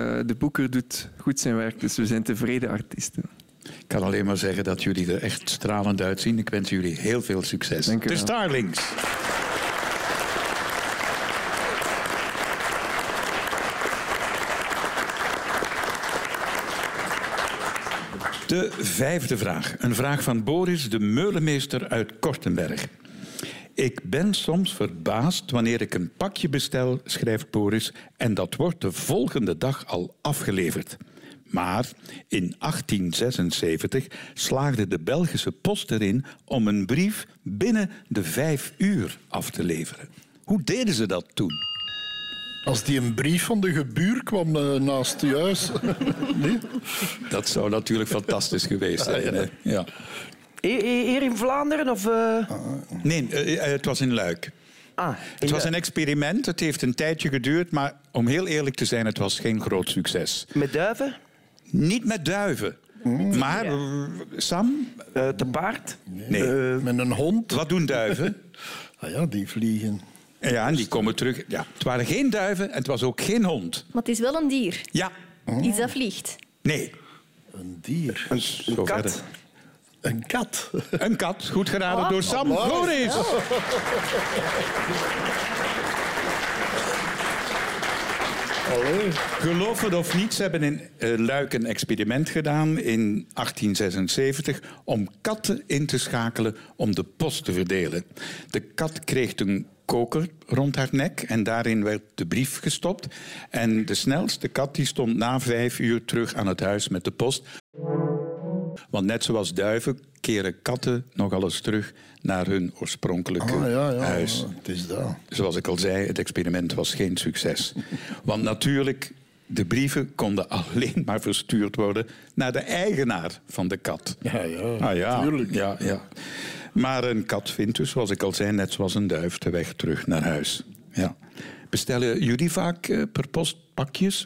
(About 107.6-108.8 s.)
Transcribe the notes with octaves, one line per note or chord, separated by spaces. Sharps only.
D3 E3
E3 F#3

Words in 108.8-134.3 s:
Want net zoals duiven keren katten nogal eens terug naar hun oorspronkelijke Ah, ja, ja. huis. Het is dat. Zoals ik al zei, het experiment was geen succes. Want natuurlijk, de brieven konden alleen maar verstuurd worden naar de eigenaar van de kat. Ja, ja, ah, ja. tuurlijk. Ja, ja. Maar een kat vindt dus, zoals ik al zei, net zoals een duif de weg terug naar huis. Ja. Bestellen jullie vaak eh, per post pakjes?